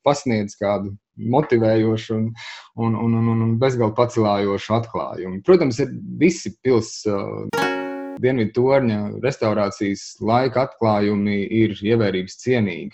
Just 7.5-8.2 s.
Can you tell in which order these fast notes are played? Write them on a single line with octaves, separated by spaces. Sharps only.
A#4 C#4 F#4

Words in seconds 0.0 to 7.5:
pasniedz kādu motivējošu un, un, un, un, un bezgalīgi pacelājošu atklājumu. Protams, ir visi pilsētas uh,